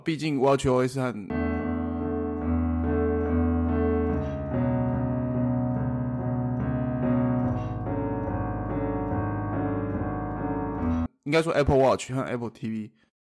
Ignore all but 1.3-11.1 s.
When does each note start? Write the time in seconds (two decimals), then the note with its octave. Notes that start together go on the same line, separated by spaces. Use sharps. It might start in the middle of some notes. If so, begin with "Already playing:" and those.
Already playing: E2 D3 A3
1.59 E2
2.00 D3 A3
2.41 E2
2.84 D3 A3
3.25 E2
3.67 D3 A3
4.09 C#2
4.51 B2 F#3
4.93 C#2
5.35 B2 F#3
5.76 C#2
6.19 B2 F#3
6.60 C#2
7.02 B2 F#3
7.43 G#1
7.86 F#2 D3 F#3
8.27 G#1
8.69 F#2 D3 F#3
9.11 G#1
9.53 F#2 D3 F#3
9.94 G#1
10.36 F#2 D3 F#3
10.78 E2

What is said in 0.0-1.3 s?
毕竟 WatchOS 和